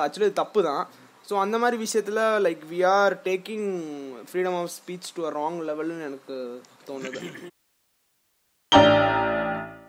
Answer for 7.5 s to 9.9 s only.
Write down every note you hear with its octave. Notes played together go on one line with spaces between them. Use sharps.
A1 D4 D5 G5 A#5 G7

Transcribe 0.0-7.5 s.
ஆக்சுவலி தப்பு தான். ஸோ அந்த மாதிரி விஷயத்தில் like we are taking freedom of speech to a wrong லெவல்னு எனக்கு தோணுது.